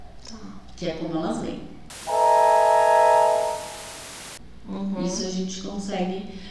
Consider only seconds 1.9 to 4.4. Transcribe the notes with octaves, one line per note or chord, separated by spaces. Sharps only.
A4 B4 D#5 E5 G#5 A#5